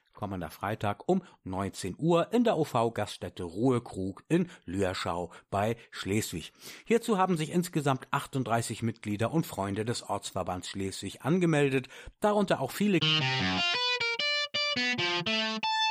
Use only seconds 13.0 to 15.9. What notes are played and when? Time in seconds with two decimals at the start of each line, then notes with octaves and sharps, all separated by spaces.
13.02 D#3
13.21 C3
13.40 F#2
13.57 F4
13.75 B4
14.01 A#4
14.20 D5
14.55 D5
14.77 B3
14.99 F3
15.27 A3
15.63 A5